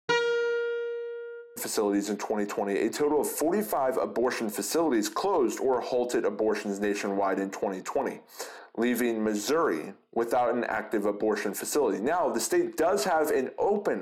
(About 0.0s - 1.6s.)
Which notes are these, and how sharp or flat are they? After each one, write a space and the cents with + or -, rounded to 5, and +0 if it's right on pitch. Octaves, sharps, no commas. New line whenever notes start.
A#4 +20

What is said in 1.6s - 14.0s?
facilities in 2020, a total of 45 abortion facilities closed or halted abortions nationwide in 2020 leaving Missouri without an active abortion facility. Now, the state does have an open